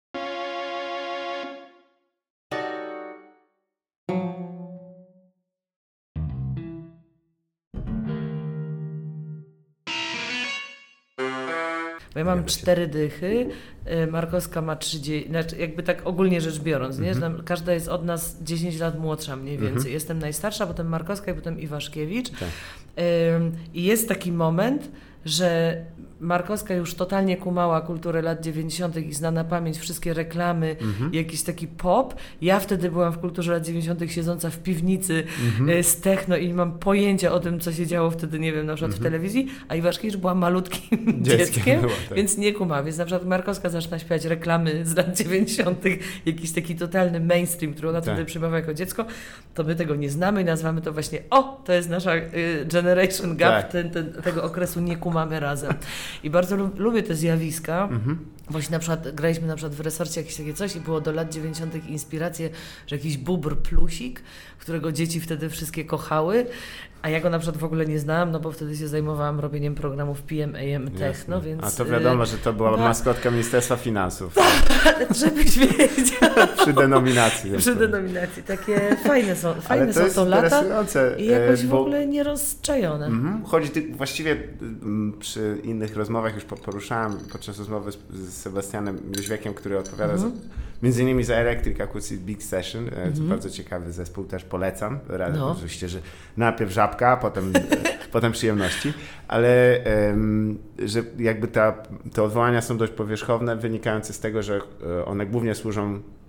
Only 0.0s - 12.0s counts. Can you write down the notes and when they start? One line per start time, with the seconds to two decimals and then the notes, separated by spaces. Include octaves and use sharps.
0.15 C#4 F4
2.51 G3 D#4 F#4 A4 C#5 D5
4.09 F3 F#3
6.16 D#2
6.29 C2
6.57 E3
7.74 A#1 D#3
7.87 F#2 D3 A3
8.05 D#3 G4 A#4
9.88 E4 A#5
10.14 E3 A#3
10.29 B3
10.45 C#5
11.18 C3
11.47 E3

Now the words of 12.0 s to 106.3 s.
Bo ja mam cztery dychy, y, Markowska ma 30, znaczy jakby tak ogólnie rzecz biorąc, nie? Mhm. każda jest od nas 10 lat młodsza mniej więcej. Mhm. Jestem najstarsza, potem Markowska i potem Iwaszkiewicz. Tak. I jest taki moment, że Markowska już totalnie kumała kulturę lat 90. i zna na pamięć wszystkie reklamy, Mhm. jakiś taki pop. Ja wtedy byłam w kulturze lat 90. siedząca w piwnicy Mhm. y, z techno i nie mam pojęcia o tym, co się działo wtedy, nie wiem, na przykład w Mhm. telewizji, a Iwaszkiewicz była malutkim Dzieckiem dzieckiem, była, tak. więc nie kuma. Więc na przykład Markowska zaczyna śpiewać reklamy z lat 90., jakiś taki totalny mainstream, który ona Tak. wtedy przyjmowała jako dziecko, to my tego nie znamy i nazywamy to właśnie, o, to jest nasza y, generation gap, Tak. ten, ten, tego okresu nie kumamy razem. I bardzo lu- lubię te zjawiska, Mhm. Właśnie na przykład graliśmy na przykład w resorcie jakieś takie coś i było do lat 90. inspiracje, że jakiś bubr plusik, którego dzieci wtedy wszystkie kochały, a ja go na przykład w ogóle nie znałam, no bo wtedy się zajmowałam robieniem programów PM, AM, Techno, więc... A to wiadomo, że to była ba- maskotka Ministerstwa Finansów Żebyś wiedział. przy denominacji. Przy denominacji. Takie fajne są, Ale fajne to są jest to lata i jakoś w bo- ogóle nierozczajone. Mhm. Chodzi ty, właściwie mm, przy innych rozmowach już po- poruszałem podczas rozmowy z Sebastianem Jóźwiekiem, który odpowiada Mhm. za, między innymi za Electric Acoustic Big Session. E, To bardzo ciekawy zespół, też polecam. Radzę Mhm. No. oczywiście, że najpierw żabka, potem, e, potem przyjemności, ale że jakby ta, te odwołania są dość powierzchowne, wynikające z tego, że e, one głównie służą